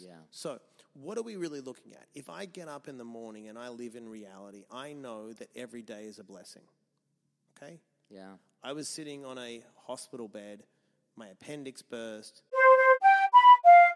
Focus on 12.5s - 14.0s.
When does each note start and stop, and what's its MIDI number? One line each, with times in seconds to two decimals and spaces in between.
12.53 12.76 72
12.76 12.92 72
13.00 13.23 79
13.32 13.52 83
13.64 13.87 77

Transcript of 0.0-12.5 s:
Yeah. So, what are we really looking at? If I get up in the morning and I live in reality, I know that every day is a blessing. Okay? Yeah. I was sitting on a hospital bed. My appendix burst.